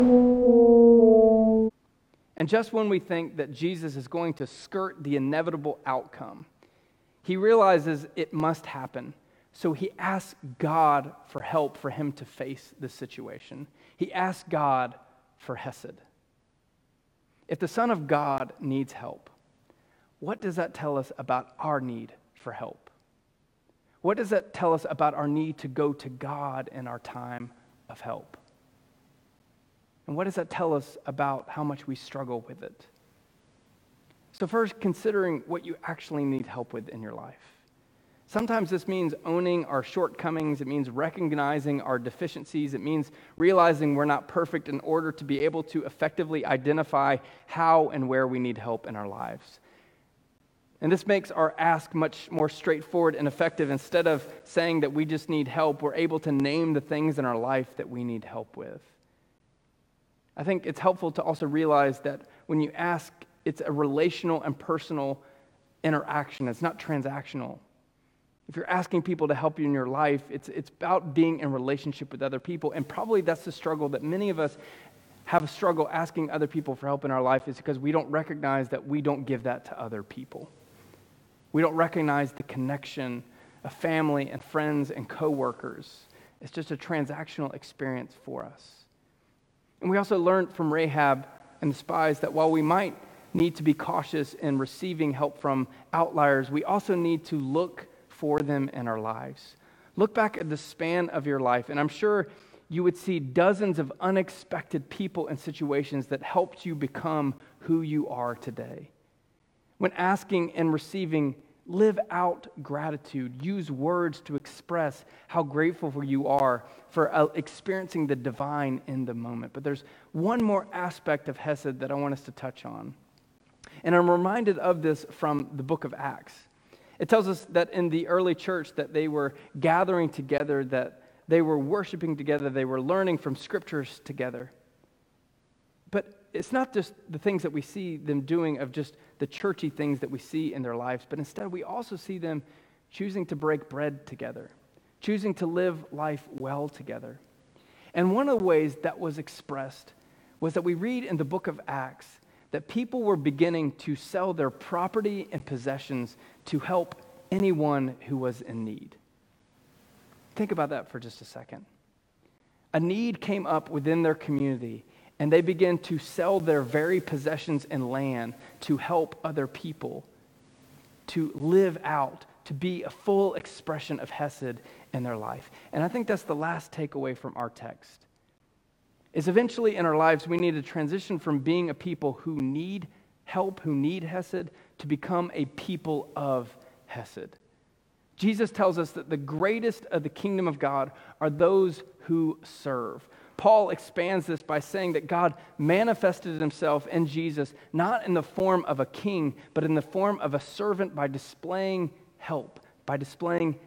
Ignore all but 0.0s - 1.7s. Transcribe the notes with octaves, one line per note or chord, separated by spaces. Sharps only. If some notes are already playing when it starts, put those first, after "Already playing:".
Already playing: B3
A#3
A3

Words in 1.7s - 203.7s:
And just when we think that Jesus is going to skirt the inevitable outcome, he realizes it must happen. So he asks God for help for him to face this situation. He asks God for Hesed. If the Son of God needs help, what does that tell us about our need for help? What does that tell us about our need to go to God in our time of help? And what does that tell us about how much we struggle with it? So, first, considering what you actually need help with in your life. Sometimes this means owning our shortcomings. It means recognizing our deficiencies. It means realizing we're not perfect in order to be able to effectively identify how and where we need help in our lives. And this makes our ask much more straightforward and effective. Instead of saying that we just need help, we're able to name the things in our life that we need help with. I think it's helpful to also realize that when you ask, it's a relational and personal interaction, it's not transactional. If you're asking people to help you in your life, it's, it's about being in relationship with other people. And probably that's the struggle that many of us have a struggle asking other people for help in our life is because we don't recognize that we don't give that to other people. We don't recognize the connection of family and friends and coworkers. It's just a transactional experience for us. And we also learned from Rahab and the spies that while we might need to be cautious in receiving help from outliers, we also need to look for them in our lives. Look back at the span of your life, and I'm sure you would see dozens of unexpected people and situations that helped you become who you are today. When asking and receiving, live out gratitude. Use words to express how grateful you are for uh, experiencing the divine in the moment. But there's one more aspect of Hesed that I want us to touch on. And I'm reminded of this from the book of Acts. It tells us that in the early church that they were gathering together, that they were worshiping together, they were learning from scriptures together. But it's not just the things that we see them doing of just the churchy things that we see in their lives, but instead we also see them choosing to break bread together, choosing to live life well together. And one of the ways that was expressed was that we read in the book of Acts that people were beginning to sell their property and possessions to help anyone who was in need. Think about that for just a second. A need came up within their community, and they began to sell their very possessions and land to help other people to live out, to be a full expression of Hesed in their life. And I think that's the last takeaway from our text is eventually in our lives we need to transition from being a people who need help, who need Hesed, to become a people of Hesed. Jesus tells us that the greatest of the kingdom of God are those who serve. Paul expands this by saying that God manifested himself in Jesus not in the form of a king, but in the form of a servant by displaying help, by displaying